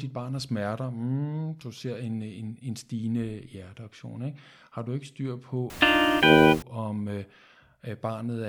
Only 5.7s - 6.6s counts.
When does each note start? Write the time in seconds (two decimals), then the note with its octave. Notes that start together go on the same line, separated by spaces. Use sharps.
5.82 D4 D#4 F4
6.23 D#2 B4 G5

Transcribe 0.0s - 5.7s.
dit barn har smerter, mm, du ser en, en, en stigende hjerteaktion. Ikke? Har du ikke styr på,